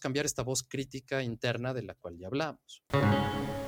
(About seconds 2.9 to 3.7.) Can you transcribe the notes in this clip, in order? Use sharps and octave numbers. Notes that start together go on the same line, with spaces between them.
C#3
G#2
C#4